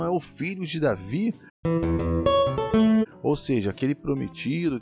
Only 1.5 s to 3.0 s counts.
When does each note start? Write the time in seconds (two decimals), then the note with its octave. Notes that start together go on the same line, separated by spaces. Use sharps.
1.65 E3
1.83 E2
1.99 E2
2.26 C#5
2.46 C3
2.58 A4
2.74 A3